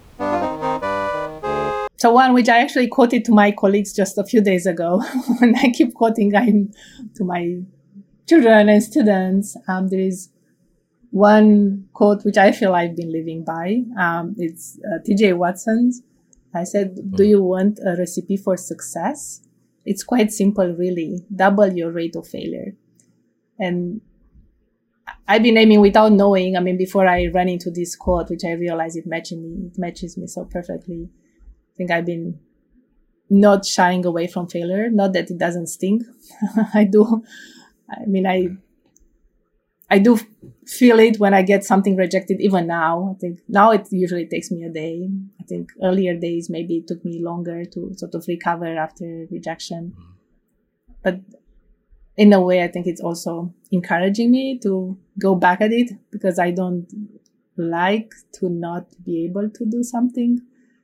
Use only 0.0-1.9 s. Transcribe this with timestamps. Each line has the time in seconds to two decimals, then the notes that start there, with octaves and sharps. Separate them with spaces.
0.19 G2 B3 D4
0.32 F4
0.40 C4 D#4
0.50 D#3
0.61 C4 D#4
0.82 G2 B4 D5
1.13 D#3
1.43 D2 G#4 C5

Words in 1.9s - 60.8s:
So one which I actually quoted to my colleagues just a few days ago, and I keep quoting to my children and students. Um, there is one quote which I feel I've been living by. Um, it's uh, T.J. Watson's. I said, "Do hmm. you want a recipe for success? It's quite simple, really. Double your rate of failure." And I've been aiming without knowing. I mean, before I ran into this quote, which I realized it matches me, it matches me so perfectly. I think I've been not shying away from failure. Not that it doesn't sting. I do. I mean, I I do feel it when I get something rejected, even now. I think now it usually takes me a day. I think earlier days, maybe it took me longer to sort of recover after rejection. But in a way, I think it's also encouraging me to go back at it because I don't like to not be able to do something.